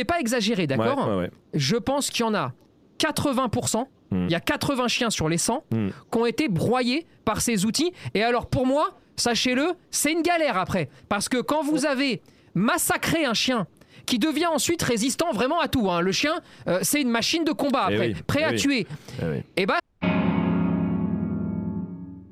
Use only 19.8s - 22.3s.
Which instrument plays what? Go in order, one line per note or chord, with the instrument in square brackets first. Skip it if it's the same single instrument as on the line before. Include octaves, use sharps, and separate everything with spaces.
[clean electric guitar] E2 G#2 F3 F#3 C#4 D#5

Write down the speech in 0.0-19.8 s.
pas exagérer, d'accord Ouais, ouais, ouais. Je pense qu'il y en a 80%. Hmm. Il y a 80 chiens sur les 100 Hmm. qui ont été broyés par ces outils. Et alors pour moi, sachez-le, c'est une galère après. Parce que quand vous avez massacré un chien qui devient ensuite résistant vraiment à tout. hein. Le chien, euh, c'est une machine de combat Eh après, oui, prêt eh à oui. tuer. Eh oui. Et bah,